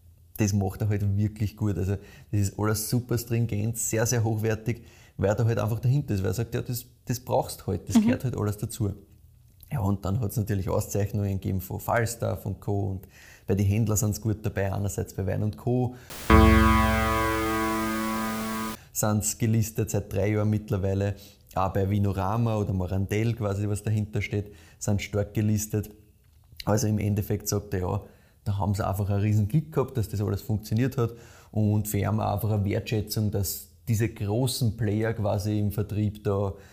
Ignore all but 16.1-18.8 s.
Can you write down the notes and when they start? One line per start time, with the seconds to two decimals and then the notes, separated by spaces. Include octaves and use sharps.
16.30 C2 F2 A2 C#6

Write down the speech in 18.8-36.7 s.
sind es gelistet seit drei Jahren mittlerweile. Auch bei Vinorama oder Morandell quasi, was dahinter steht, sind stark gelistet. Also im Endeffekt sagt er, ja, da haben sie einfach einen riesen Glück gehabt, dass das alles funktioniert hat. Und für ihn auch einfach eine Wertschätzung, dass diese großen Player quasi im Vertrieb da